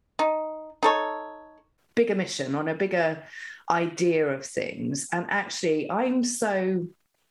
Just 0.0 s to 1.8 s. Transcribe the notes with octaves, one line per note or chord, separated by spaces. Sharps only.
D#4
D#4 A4 C#5